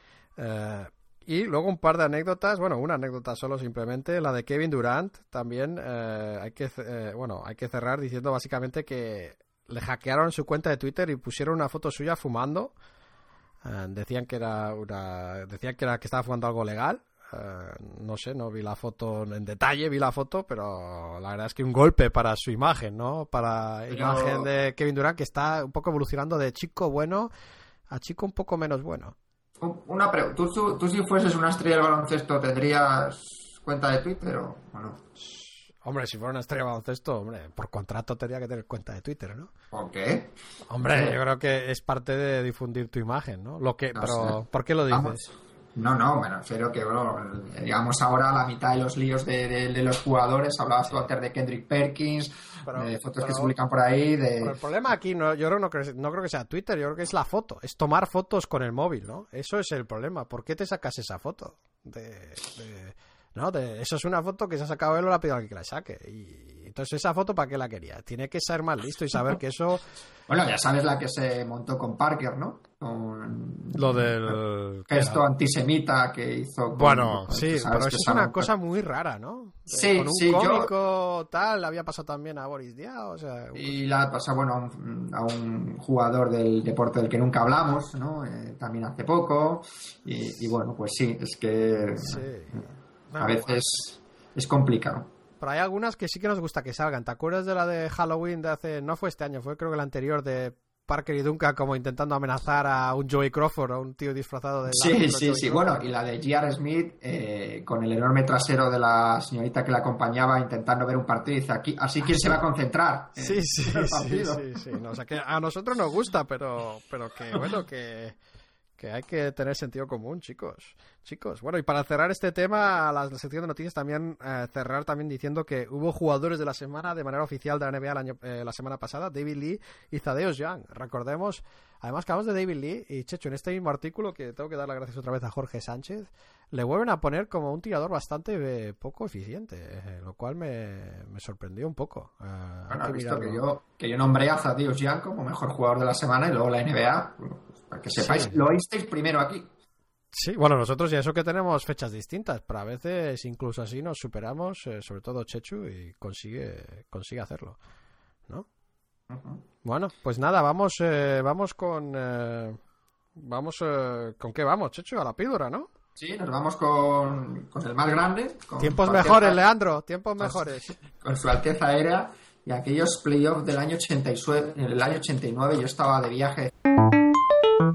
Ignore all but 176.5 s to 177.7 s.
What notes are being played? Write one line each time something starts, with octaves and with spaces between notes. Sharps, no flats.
C#4
A2
D4
C6
D5
A4
E3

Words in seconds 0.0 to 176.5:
Eh, y luego un par de anécdotas, bueno, una anécdota solo simplemente, la de Kevin Durant también eh, hay que eh, bueno, hay que cerrar diciendo básicamente que le hackearon su cuenta de Twitter y pusieron una foto suya fumando. Decían que era una decían que era que estaba fumando algo legal eh, no sé, no vi la foto en detalle, vi la foto, pero la verdad es que un golpe para su imagen, ¿no? Para la imagen de Kevin Durant, que está un poco evolucionando de chico bueno a chico un poco menos bueno. Una pregunta, ¿Tú, si fueses una estrella del baloncesto tendrías cuenta de Twitter o no? Hombre, si fuera una estrella de baloncesto, hombre, por contrato tendría que tener cuenta de Twitter, ¿no? ¿Por qué? Hombre, yo creo que es parte de difundir tu imagen, ¿no? Lo que, pero, ¿por qué lo dices? No, no, me refiero que, bueno, digamos ahora la mitad de los líos de, de, los jugadores, hablabas tú antes de Kendrick Perkins, de fotos que se publican por ahí. De... el problema aquí, no, yo creo, no, no creo que sea Twitter, yo creo que es la foto, es tomar fotos con el móvil, ¿no? Eso es el problema. ¿Por qué te sacas esa foto? de no, eso es una foto que se ha sacado él o la ha pedido alguien que la saque. Y entonces esa foto para qué la quería. Tiene que ser más listo y saber que eso. bueno, ya sabes la que se montó con Parker, ¿no? Con lo del gesto antisemita que hizo. bueno, sí, pero eso es una cosa muy rara, ¿no? Sí, con un sí, cómico tal, había pasado también a Boris Diaw, o sea. Y la ha pasado, bueno, a un, jugador del deporte del que nunca hablamos, ¿no? Eh, también hace poco. Y, y, bueno, pues sí, es que. Sí a veces es complicado. Pero hay algunas que sí que nos gusta que salgan. ¿Te acuerdas de la de Halloween de hace, no fue este año, fue creo que la anterior de Parker y Duncan como intentando amenazar a un Joey Crawford o un tío disfrazado de... Sí, sí, sí. Bueno, y la de J.R. Smith eh, con el enorme trasero de la señorita que la acompañaba intentando ver un partido y dice, aquí, así quién se va a concentrar. Sí, sí, sí, sí, sí, o sea, que a nosotros nos gusta, pero, pero que bueno, que que hay que tener sentido común, chicos. Chicos, bueno, y para cerrar este tema, la, sección de noticias también eh, cerrar también diciendo que hubo jugadores de la semana de manera oficial de la NBA eh, la semana pasada, David Lee y Zadeus Young. Recordemos, además que hablamos de David Lee y Checho, en este mismo artículo que tengo que dar las gracias otra vez a Jorge Sánchez, le vuelven a poner como un tirador bastante eh, poco eficiente, lo cual me, sorprendió un poco. bueno, visto que yo, que yo nombré a Zadeus Young como mejor jugador de la semana y luego la NBA para que sepáis, lo oísteis primero aquí. Sí, bueno, nosotros ya eso que tenemos fechas distintas, pero a veces incluso así nos superamos, eh, sobre todo Chechu, y consigue, consigue hacerlo, ¿no? Bueno, pues nada, vamos, eh, vamos con, eh, vamos, ¿con qué vamos, Chechu? A la píldora, ¿no? Sí, nos vamos con, con el más grande. tiempos mejores, Leandro, tiempos mejores. Con su Alteza Aérea y aquellos playoffs del año 89, en el año 89 yo estaba de viaje de